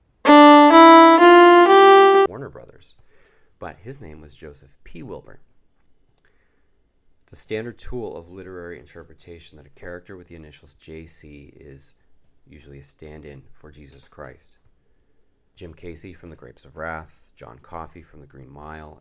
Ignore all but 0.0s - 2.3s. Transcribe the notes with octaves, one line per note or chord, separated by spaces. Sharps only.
D4
E4
F4
G4